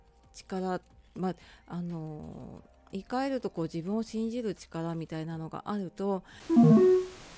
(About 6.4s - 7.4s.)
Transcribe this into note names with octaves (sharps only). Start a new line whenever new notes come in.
E4
A#3
D#3
A3
F#4